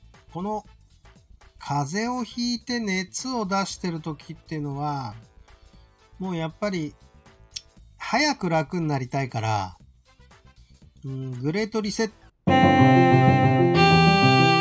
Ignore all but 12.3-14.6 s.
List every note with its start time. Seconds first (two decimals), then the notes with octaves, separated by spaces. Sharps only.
12.47 G1 C4
12.63 G1
12.79 C3
12.95 F3
13.11 C3
13.27 G1
13.43 C3
13.58 F3
13.74 E2 G4
13.91 E2
14.06 G3
14.22 C3
14.38 E3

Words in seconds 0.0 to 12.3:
この風邪をひいて熱を出してる時っていうのは、もうやっぱり、早く楽になりたいから、うん、グレートリセッ